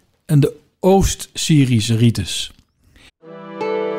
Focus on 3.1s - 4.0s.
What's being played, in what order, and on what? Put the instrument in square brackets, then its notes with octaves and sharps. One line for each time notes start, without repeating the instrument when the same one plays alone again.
[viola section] E3 G3 E4 B4 D5
[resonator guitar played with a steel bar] A4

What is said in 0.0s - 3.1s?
en de Oost-Syrische rites.